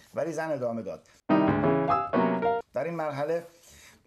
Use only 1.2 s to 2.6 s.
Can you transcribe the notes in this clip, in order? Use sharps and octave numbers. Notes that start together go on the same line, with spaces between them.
C3 D#3 G3 D#4 E4
D2 G#2
C#3 E3 C#4
F5 G#5 D#6 E6
C3 F#3 A#3 B3 C#4
A#4 F5